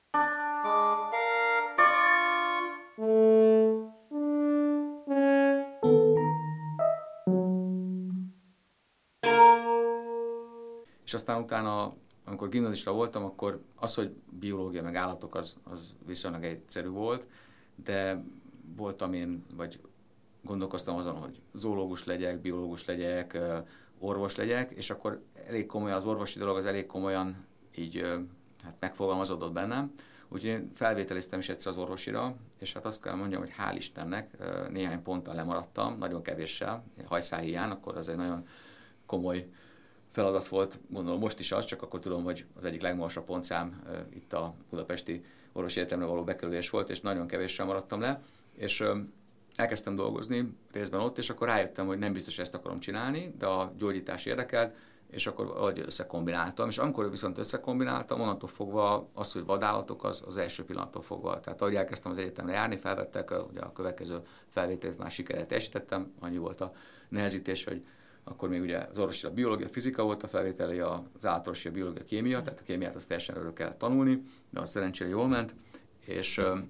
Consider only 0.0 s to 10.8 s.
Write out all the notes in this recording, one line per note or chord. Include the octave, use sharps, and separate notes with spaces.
D4
G#3 D6
A#4 F5
F4 D5 C#6
A3
D4
C#4
D#3 B3 A4
D#3 A#5
D#5 E5
F#3
A#3 A#4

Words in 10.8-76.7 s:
és aztán utána, amikor gimnazista voltam, akkor az, hogy biológia meg állatok, az, az viszonylag egyszerű volt, de voltam én, vagy gondolkoztam azon, hogy zoológus legyek, biológus legyek, orvos legyek, és akkor elég komolyan, az orvosi dolog az elég komolyan így hát megfogalmazódott bennem, úgyhogy én felvételiztem is egyszer az orvosira, és hát azt kell mondjam, hogy hál' Istennek néhány ponttal lemaradtam, nagyon kevéssel, hajszáhíján, akkor az egy nagyon komoly feladat volt, gondolom most is az, csak akkor tudom, hogy az egyik legmagasabb pontszám itt a Budapesti Orvosi Egyetemre való bekerülés volt, és nagyon kevéssel maradtam le, és elkezdtem dolgozni részben ott, és akkor rájöttem, hogy nem biztos, hogy ezt akarom csinálni, de a gyógyítás érdekelt, és akkor valahogy összekombináltam, és amikor viszont összekombináltam, onnantól fogva az, hogy vadállatok, az, az első pillanattól fogva. Tehát ahogy elkezdtem az egyetemre járni, felvettek, ugye a következő felvételt már sikeret teljesítettem, annyi volt a nehezítés, hogy akkor még ugye az orvosi a biológia, fizika volt a felvételi, az állatorvosi a biológia, kémia, tehát a kémiát azt teljesen erről kell tanulni, de az szerencsére jól ment, és,